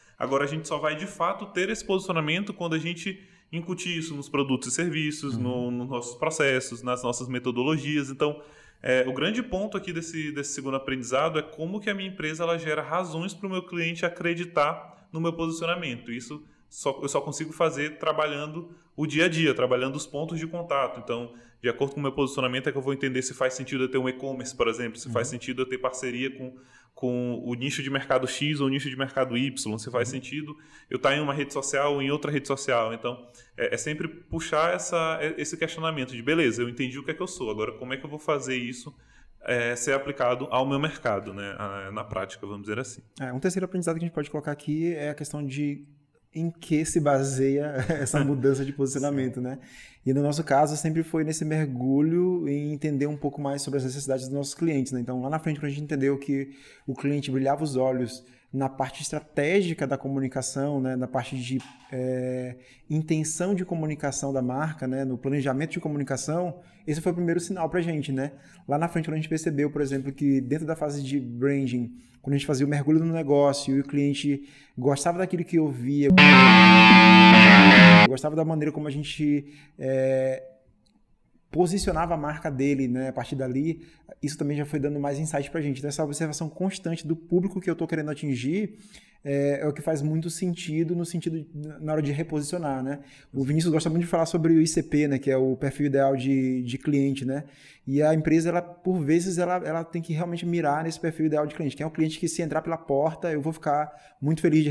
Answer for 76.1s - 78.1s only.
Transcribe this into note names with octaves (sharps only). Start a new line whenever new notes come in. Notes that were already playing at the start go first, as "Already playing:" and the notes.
Already playing: F#3
D3
C3
A2
F#3
A2
G#2
G2
G#2
F3